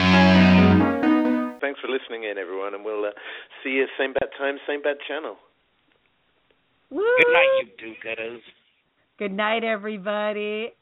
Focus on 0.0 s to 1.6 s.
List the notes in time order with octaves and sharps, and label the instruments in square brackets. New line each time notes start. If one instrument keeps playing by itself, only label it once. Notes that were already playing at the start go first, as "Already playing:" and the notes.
Already playing: [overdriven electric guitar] F#2
[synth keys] C#4 E4
B3 D#4
G#3 B3
D#4
A#3 C#4
B3 D#4
B3 D#4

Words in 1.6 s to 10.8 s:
Thanks for listening in, everyone, and we'll uh, see you same bad time, same bad channel. Woo! Good night, you do-gooders. Good night, everybody.